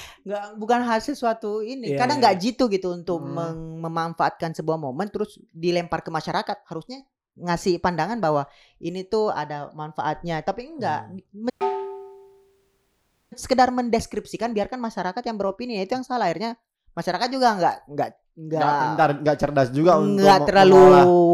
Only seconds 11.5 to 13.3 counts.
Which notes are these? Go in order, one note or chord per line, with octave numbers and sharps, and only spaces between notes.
G4 F#5 A5